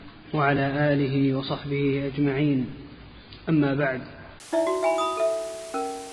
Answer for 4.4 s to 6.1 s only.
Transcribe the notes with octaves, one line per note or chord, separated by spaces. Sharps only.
D#4 E4 D5 E5
F#4
E5 G#5 B5
B5 D#6
A4 E5
C#4 A#4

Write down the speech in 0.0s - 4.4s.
وعلى آله وصحبه أجمعين. أما بعد